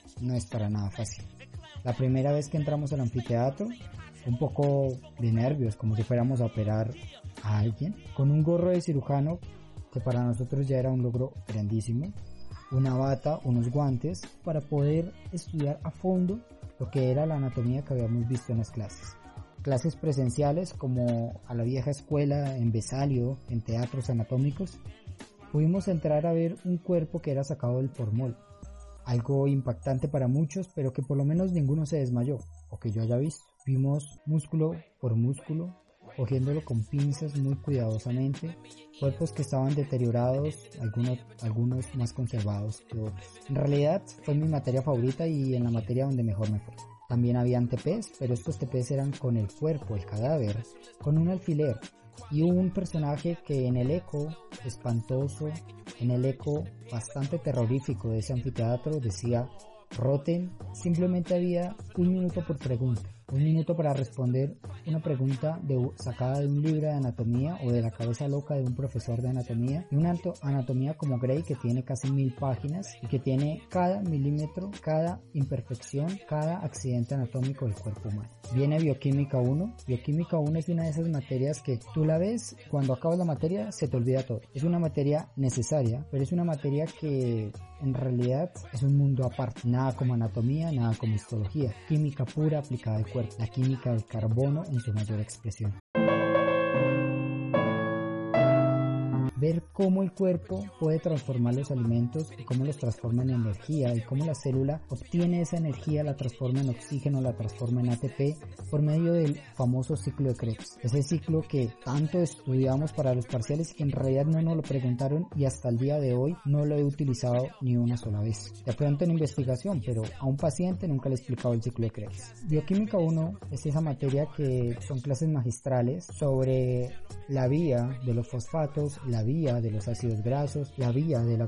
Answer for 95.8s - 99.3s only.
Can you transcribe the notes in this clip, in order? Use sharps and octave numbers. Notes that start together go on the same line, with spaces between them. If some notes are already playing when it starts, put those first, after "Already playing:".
A2 E3 C5
C#5
C5
C#5
C5
C3 D#3 C5
A2 E3 C#5
C3 D#3 E5
C3